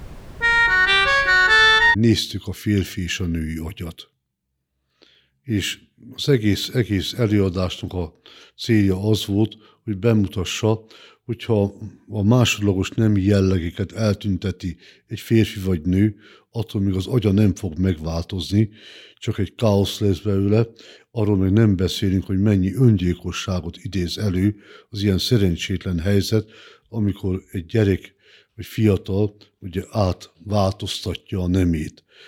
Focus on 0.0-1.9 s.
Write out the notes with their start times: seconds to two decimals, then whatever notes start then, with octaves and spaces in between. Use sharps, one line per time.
0.42 A#4
0.69 F#4
0.87 G4
1.06 C#5
1.27 F#4
1.48 A4
1.80 A#5